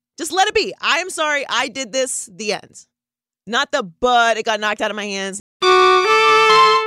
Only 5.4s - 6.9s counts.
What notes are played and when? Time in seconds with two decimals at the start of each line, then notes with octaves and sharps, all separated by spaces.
5.62 F#4 D6
6.07 A4
6.49 C6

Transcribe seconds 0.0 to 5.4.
Just let it be. I am sorry. I did this. The end. Not the but it got knocked out of my hands.